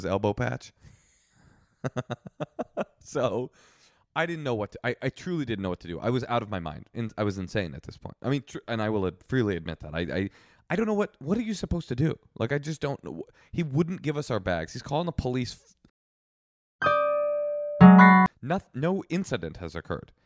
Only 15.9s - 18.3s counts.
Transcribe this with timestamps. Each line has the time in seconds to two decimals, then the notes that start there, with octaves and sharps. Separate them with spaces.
16.82 D5 D#6 G6
17.81 F#3 G#3
17.98 B5 C#6 F#6 A6 A#6 C7